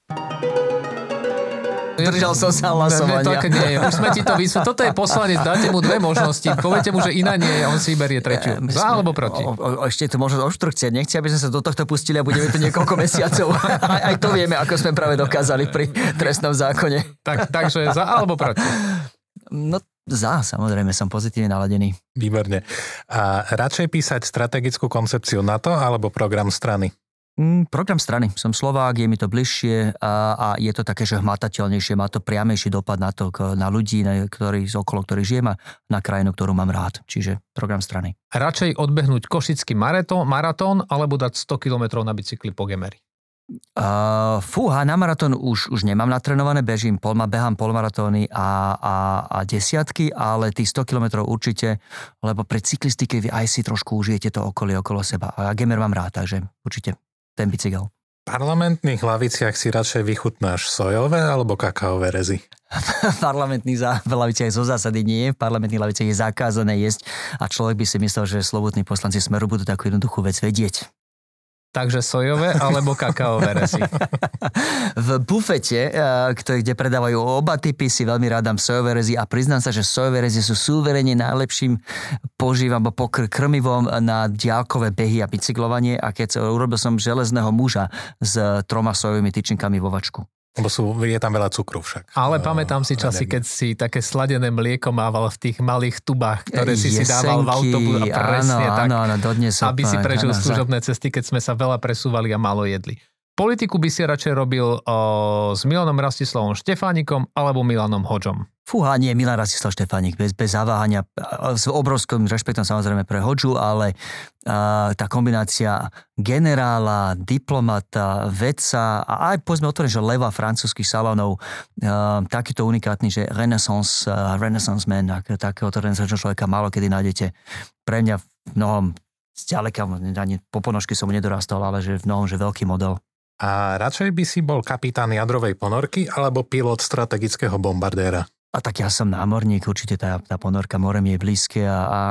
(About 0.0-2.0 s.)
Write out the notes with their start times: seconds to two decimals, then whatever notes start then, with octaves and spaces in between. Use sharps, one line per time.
0.10 D#3
0.17 A#5
0.30 C#3 D#5
0.43 B4
0.50 C#3
0.56 B4
0.70 C#3 B4
0.84 D#5
0.91 A#3
0.97 E5
1.10 A#3 C#5
1.24 B4
1.30 G3
1.37 C#5
1.51 A#3 C#5
1.64 B4
1.71 G3
1.78 A#5